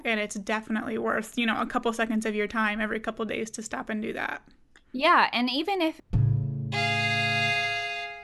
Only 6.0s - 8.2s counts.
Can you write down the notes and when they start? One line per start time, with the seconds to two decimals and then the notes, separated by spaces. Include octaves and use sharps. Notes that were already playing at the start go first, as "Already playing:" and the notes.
6.13 A2 C#3
6.72 G#4 F5